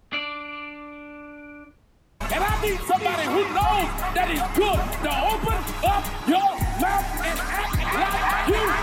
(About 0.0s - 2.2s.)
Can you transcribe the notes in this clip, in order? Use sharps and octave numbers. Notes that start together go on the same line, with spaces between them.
D4 D5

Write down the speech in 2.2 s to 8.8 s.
And I need somebody who knows that he's good to open up your mouth and act like you